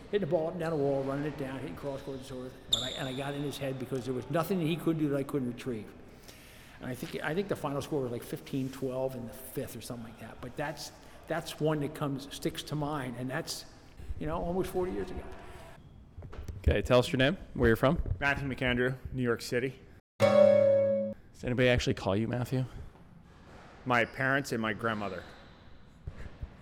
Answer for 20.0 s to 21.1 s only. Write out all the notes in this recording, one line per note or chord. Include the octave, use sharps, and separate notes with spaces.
G#2 C#5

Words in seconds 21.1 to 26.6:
Does anybody actually call you Matthew? My parents and my grandmother.